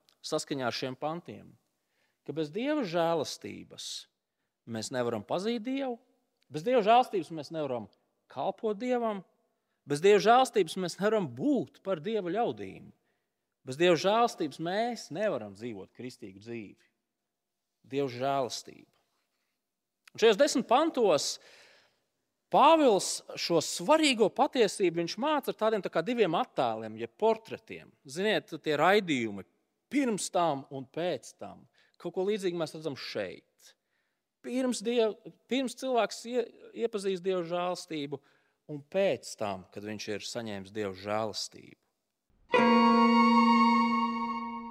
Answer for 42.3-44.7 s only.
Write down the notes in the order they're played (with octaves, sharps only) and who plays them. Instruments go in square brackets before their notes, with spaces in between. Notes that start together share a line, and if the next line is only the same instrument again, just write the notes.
[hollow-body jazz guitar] A#3 A#4 B4 [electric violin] A#5 C#6